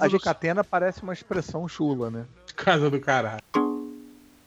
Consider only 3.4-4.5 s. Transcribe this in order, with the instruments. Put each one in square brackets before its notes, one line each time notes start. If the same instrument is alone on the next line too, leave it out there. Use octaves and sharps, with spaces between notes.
[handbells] B3 D4 G#4 C6 C#6